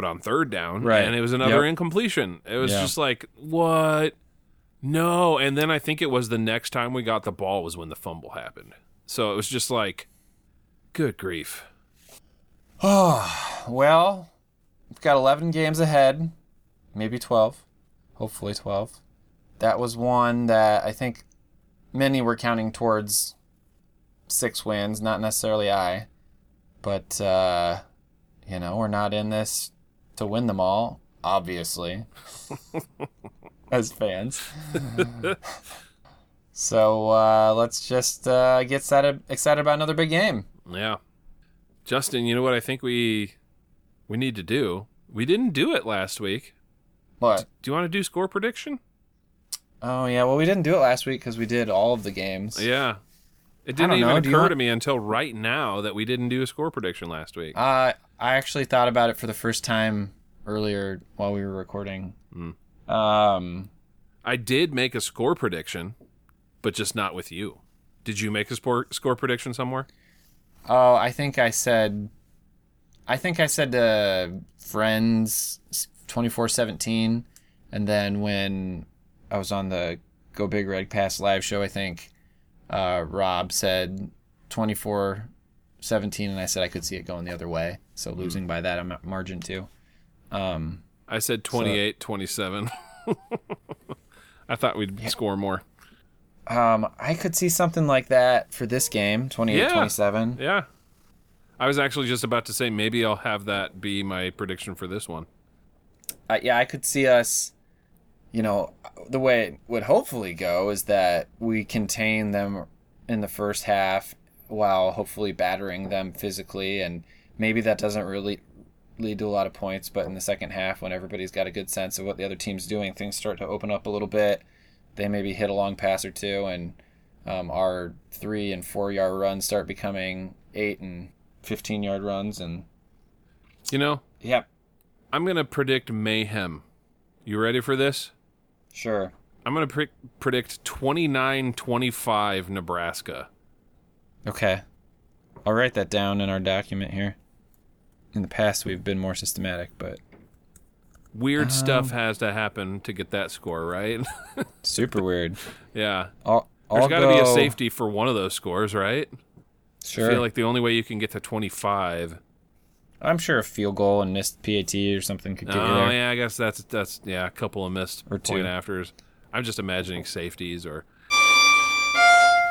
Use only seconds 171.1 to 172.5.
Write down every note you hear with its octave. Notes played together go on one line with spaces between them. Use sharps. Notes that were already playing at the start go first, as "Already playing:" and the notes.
Already playing: D6
F5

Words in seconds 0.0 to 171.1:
on third down," Right. And it was another Yep. incompletion. It was Yeah. just like, "What? No!" And then I think it was the next time we got the ball was when the fumble happened. So it was just like, "Good grief!" Oh well, we've got 11 games ahead, maybe 12, hopefully 12. That was one that I think many were counting towards six wins, not necessarily I. But, uh, you know, we're not in this to win them all, obviously, as fans. so uh, let's just uh, get excited, excited about another big game. Yeah, Justin, you know what I think we we need to do? We didn't do it last week. What? Do you want to do score prediction? Oh yeah, well we didn't do it last week because we did all of the games. Yeah. It didn't even know, occur want- to me until right now that we didn't do a score prediction last week. Uh, I actually thought about it for the first time earlier while we were recording. Um, I did make a score prediction, but just not with you. Did you make a sport, score prediction somewhere? oh, I think I said, I think I said uh, Friends twenty four seventeen, and then when I was on the Go Big Red Pass live show, I think uh, Rob said twenty four seventeen, and I said I could see it going the other way, so losing by that am- margin too. Um, I said 28 27. I thought we'd score more. Um, I could see something like that for this game, 28 Yeah. 27. Yeah. I was actually just about to say maybe I'll have that be my prediction for this one. Uh, yeah, I could see us, you know, the way it would hopefully go is that we contain them in the first half while hopefully battering them physically. And maybe that doesn't really lead to a lot of points, but in the second half, when everybody's got a good sense of what the other team's doing, things start to open up a little bit. They maybe hit a long pass or two, and um, our three and four yard runs start becoming eight and 15 yard runs. And You know, yeah, I'm going to predict mayhem. You ready for this? Sure. I'm going to pre- predict 29 25 Nebraska. Okay. I'll write that down in our document here. In the past, we've been more systematic, but Weird Um, stuff has to happen to get that score, right? super weird. yeah. I'll, I'll got to be a safety for one of those scores, right? Sure. I feel like the only way you can get to 25. I'm sure a field goal and missed PAT or something could get you Oh, there. yeah, I guess that's that's yeah, a couple of missed Or two. point afters. I'm just imagining safeties or